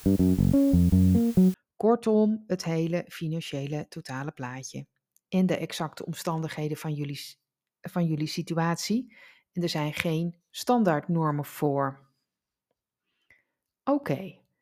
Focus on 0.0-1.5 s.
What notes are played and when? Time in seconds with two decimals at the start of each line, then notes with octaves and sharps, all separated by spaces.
0.06 G2
0.19 F#2
0.38 F#1
0.53 C#4
0.73 F2
0.92 F#2
1.15 A#3
1.37 F#3